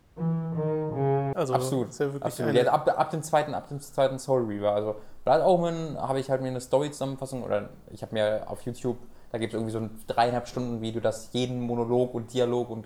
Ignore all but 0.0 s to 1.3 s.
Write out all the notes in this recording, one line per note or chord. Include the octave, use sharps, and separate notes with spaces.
E3
D#3
C#3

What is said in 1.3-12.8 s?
Also absolut. Ist ja wirklich absolut. Ja, ab, ab, dem zweiten, ab dem zweiten Soul Reaver. Also Blood Omen habe ich halt mir eine Story-Zusammenfassung oder ich habe mir auf YouTube da gibt es irgendwie so ein dreieinhalb Stunden Video, das jeden Monolog und Dialog und